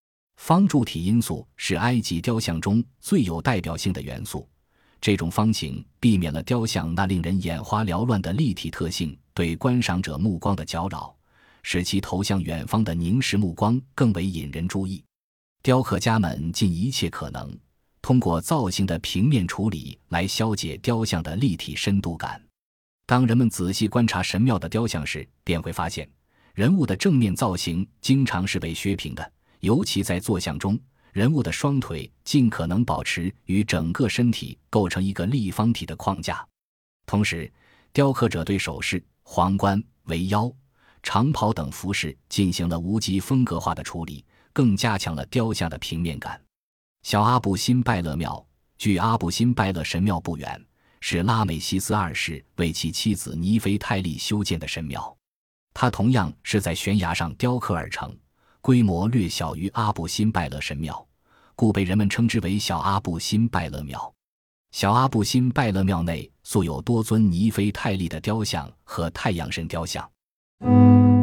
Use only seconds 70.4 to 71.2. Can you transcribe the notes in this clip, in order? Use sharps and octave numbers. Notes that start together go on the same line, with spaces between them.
G#2 B3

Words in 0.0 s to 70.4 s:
方柱体因素是埃及雕像中最有代表性的元素。这种方形避免了雕像那令人眼花缭乱的立体特性对观赏者目光的搅扰，使其投向远方的凝视目光更为引人注意。雕刻家们尽一切可能，通过造型的平面处理来消解雕像的立体深度感。当人们仔细观察神庙的雕像时，便会发现，人物的正面造型经常是被削平的，尤其在坐像中，人物的双腿尽可能保持与整个身体构成一个立方体的框架。同时，雕刻者对首饰、皇冠、围腰、长袍等服饰进行了无极风格化的处理。更加强了雕像的平面感。小阿布辛拜勒庙距阿布辛拜勒神庙不远，是拉美西斯二世为其妻子尼菲泰利修建的神庙。它同样是在悬崖上雕刻而成，规模略小于阿布辛拜勒神庙，故被人们称之为小阿布辛拜勒庙。小阿布辛拜勒庙内素有多尊尼菲泰利的雕像和太阳神雕像，